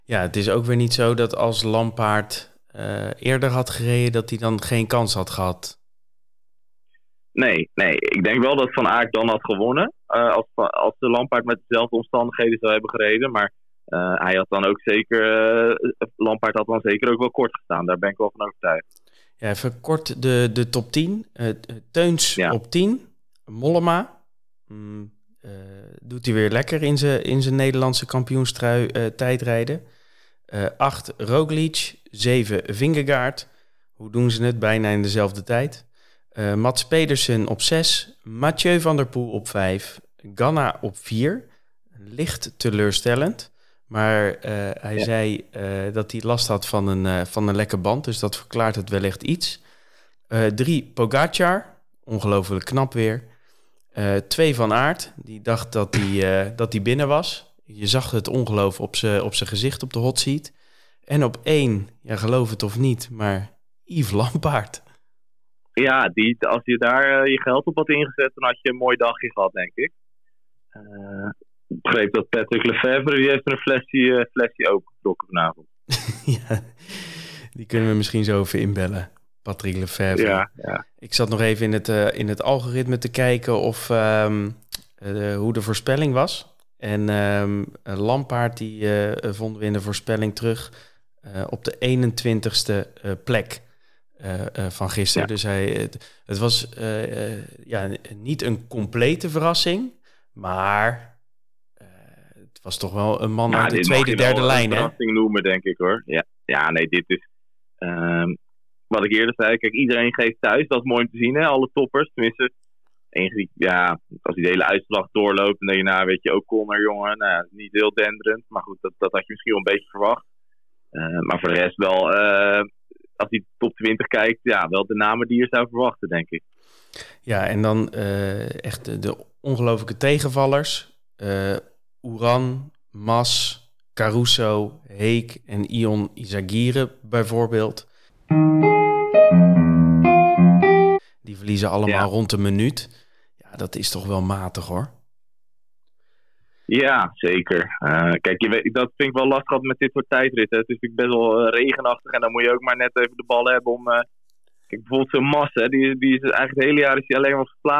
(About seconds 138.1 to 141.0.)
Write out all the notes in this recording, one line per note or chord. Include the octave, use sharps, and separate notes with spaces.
D#3
G#4
D#5
F2
E2
F4
F2
G4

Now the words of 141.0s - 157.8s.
Die verliezen allemaal ja. rond een minuut. Ja, dat is toch wel matig hoor. Ja, zeker. Uh, kijk, je weet, dat vind ik wel lastig met dit soort tijdritten. Het is natuurlijk best wel uh, regenachtig en dan moet je ook maar net even de bal hebben om, uh, Kijk, bijvoorbeeld zo'n Massa, die, die is eigenlijk het hele jaar is die alleen maar